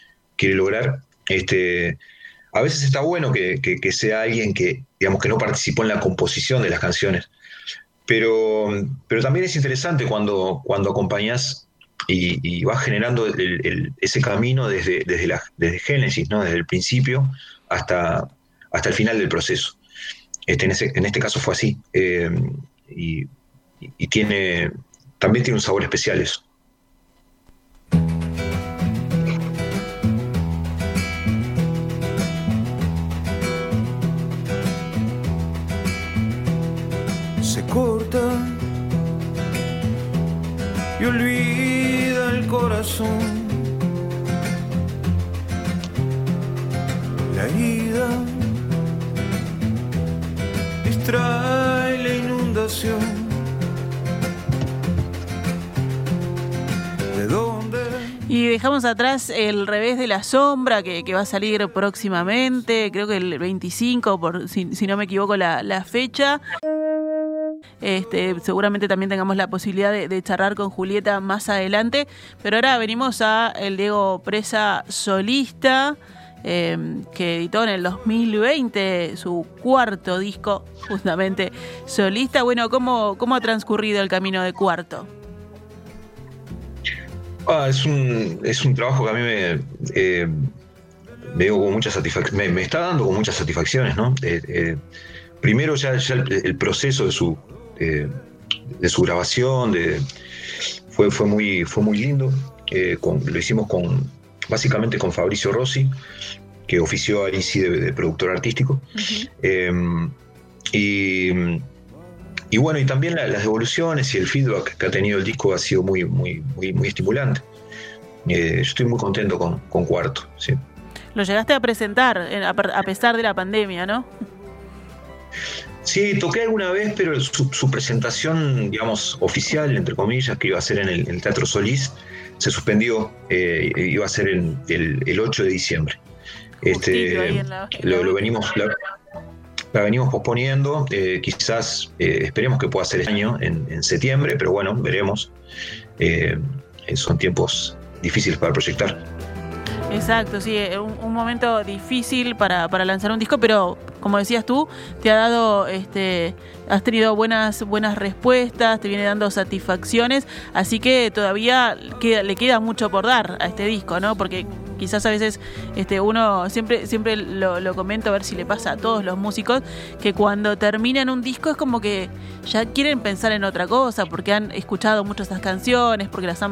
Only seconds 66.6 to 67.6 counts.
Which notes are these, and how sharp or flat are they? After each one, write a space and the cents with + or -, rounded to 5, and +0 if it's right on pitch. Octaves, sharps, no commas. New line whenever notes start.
D#4 +0 D#5 +0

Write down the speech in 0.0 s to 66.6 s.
quiere lograr, este, a veces está bueno que, sea alguien que, digamos, que no participó en la composición de las canciones. Pero, pero también es interesante cuando, cuando acompañas y, va generando ese camino desde, desde, la, desde Génesis, ¿no? desde el principio hasta, hasta el final del proceso. Este, en, este caso fue así. Eh, y, tiene también tiene un sabor especial eso. Y dejamos atrás el revés de la sombra que, va a salir próximamente, creo que el 25, por, si, no me equivoco la, la fecha.